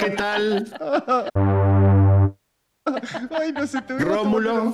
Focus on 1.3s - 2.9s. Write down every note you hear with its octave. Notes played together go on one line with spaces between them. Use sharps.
G2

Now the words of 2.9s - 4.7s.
Ay, no se te Rómulo.